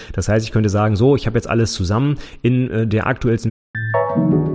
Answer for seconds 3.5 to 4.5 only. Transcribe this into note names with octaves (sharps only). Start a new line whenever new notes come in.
A2 G6 A6
B4 C#5 E5 G#5 A#5 C#6
C#3 E3 F#3 A#3 B3 D#4
C2 D#3 D4 F#4 G#4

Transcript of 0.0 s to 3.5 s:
Das heißt, ich könnte sagen, so, ich habe jetzt alles zusammen in äh, der aktuellsten